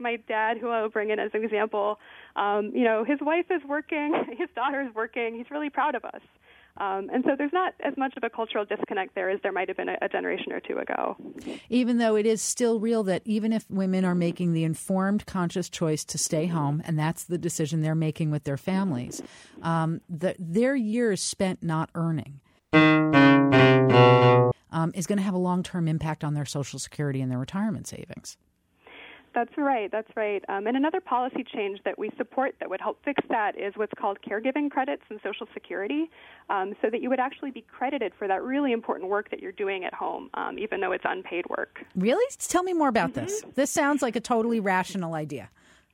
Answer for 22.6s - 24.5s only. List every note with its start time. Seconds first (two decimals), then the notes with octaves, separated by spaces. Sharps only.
22.74 D#3
23.13 C#3
23.52 C3
23.91 B2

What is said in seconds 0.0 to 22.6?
my dad, who I'll bring in as an example, um, you know, his wife is working, his daughter is working, he's really proud of us. Um, and so there's not as much of a cultural disconnect there as there might have been a, a, generation or two ago. Even though it is still real that even if women are making the informed, conscious choice to stay home, and that's the decision they're making with their families, um, the, their years spent not earning